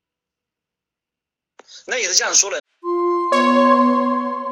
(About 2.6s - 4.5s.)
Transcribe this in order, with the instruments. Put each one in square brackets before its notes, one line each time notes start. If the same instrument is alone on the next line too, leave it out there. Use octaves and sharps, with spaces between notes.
[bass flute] F4 [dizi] C6
[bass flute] B3 [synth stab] C#5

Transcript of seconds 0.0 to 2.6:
那也是这样说的。